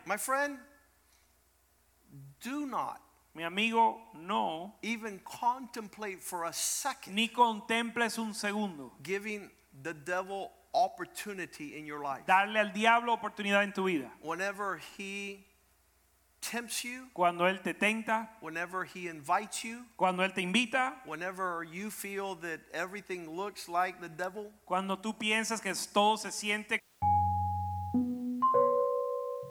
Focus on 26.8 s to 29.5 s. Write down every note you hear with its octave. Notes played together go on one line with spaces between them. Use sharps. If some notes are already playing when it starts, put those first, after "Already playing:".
F#2 G#5
B3
C6
B4 C#5